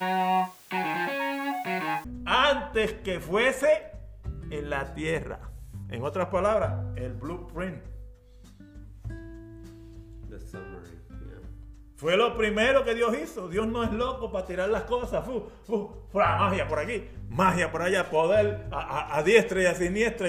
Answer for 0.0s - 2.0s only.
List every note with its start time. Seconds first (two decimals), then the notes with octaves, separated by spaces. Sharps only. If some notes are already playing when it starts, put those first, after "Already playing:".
Already playing: F#3 A#5
0.72 F#3 A#5
0.77 G#5
0.84 D#3
0.95 F3
1.07 C#4
1.19 A#5
1.51 F#5
1.66 F#3 F5
1.81 D#3 G#5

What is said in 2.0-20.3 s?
antes que fuese en la tierra. En otras palabras, el blueprint. Fue lo primero que Dios hizo. Dios no es loco para tirar las cosas. Fu, fu, magia por aquí, magia por allá, poder a, diestra y a siniestra.